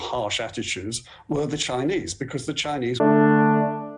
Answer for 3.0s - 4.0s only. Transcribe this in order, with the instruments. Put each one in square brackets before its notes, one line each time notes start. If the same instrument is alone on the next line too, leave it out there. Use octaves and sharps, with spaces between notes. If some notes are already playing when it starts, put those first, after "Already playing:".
Already playing: [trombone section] D3 A3 D4